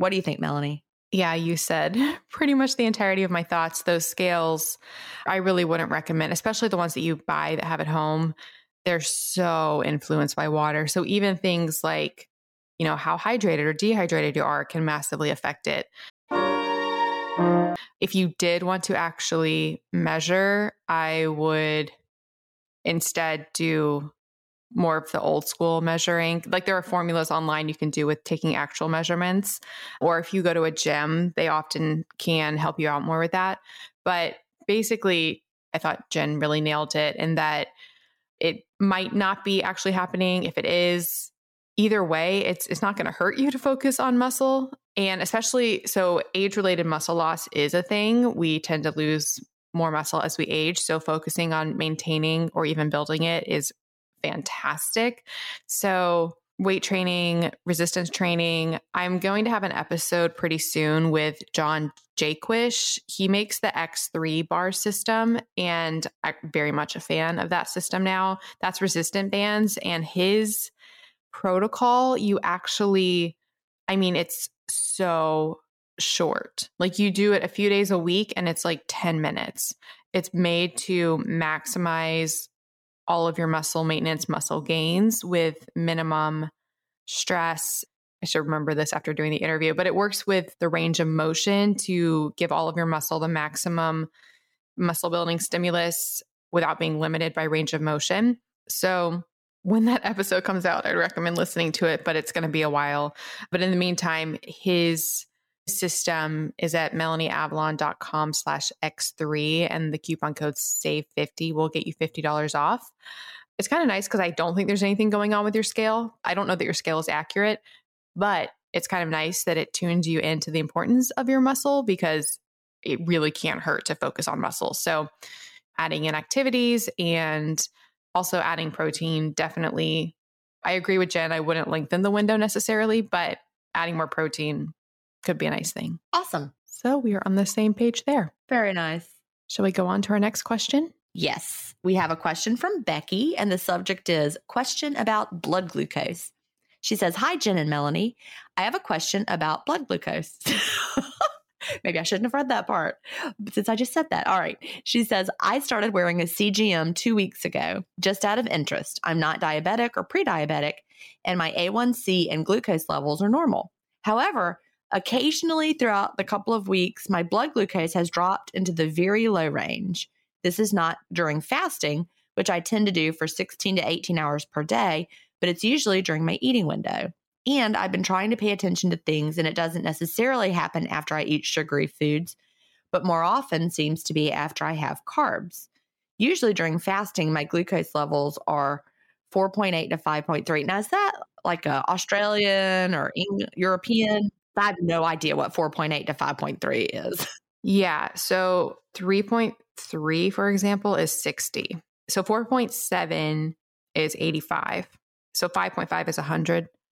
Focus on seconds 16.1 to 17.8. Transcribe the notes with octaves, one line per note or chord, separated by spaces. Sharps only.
G3 D4 F4 A#4 C#5 A#5
F3 D#4